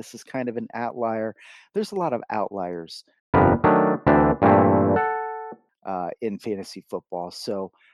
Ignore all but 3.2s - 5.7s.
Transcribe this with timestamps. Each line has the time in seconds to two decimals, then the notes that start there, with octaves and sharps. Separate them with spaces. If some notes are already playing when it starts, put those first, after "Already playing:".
3.34 G1 F2 C3 B3 A#4 B4
3.64 D#3 F#3 A3 D4
4.07 D2 E3 C4 D4 E5
4.42 G2 A#2 E3 A3 C4 E4
4.96 A4 F#5